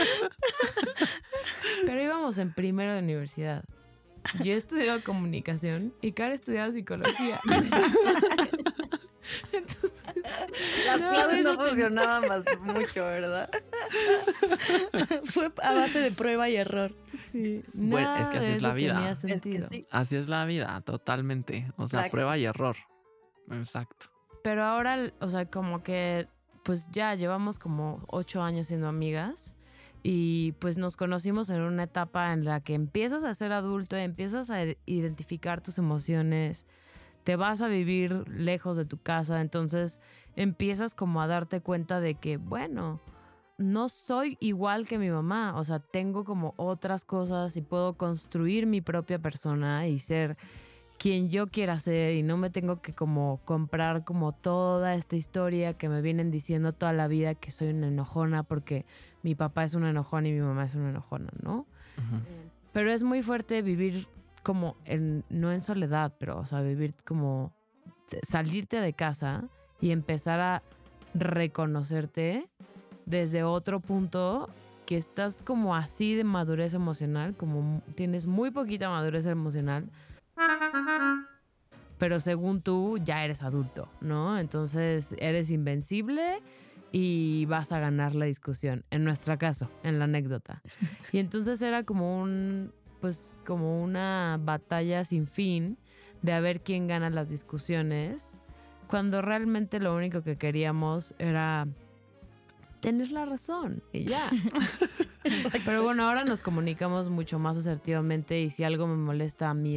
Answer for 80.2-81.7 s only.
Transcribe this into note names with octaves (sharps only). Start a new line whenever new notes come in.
E4
D#4
D#4
C#4
D#4
C#4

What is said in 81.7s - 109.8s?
pero según tú ya eres adulto, ¿no? Entonces eres invencible y vas a ganar la discusión, en nuestro caso, en la anécdota. Y entonces era como un, pues como una batalla sin fin de a ver quién gana las discusiones, cuando realmente lo único que queríamos era tener la razón y ya. Pero bueno, ahora nos comunicamos mucho más asertivamente y si algo me molesta a mí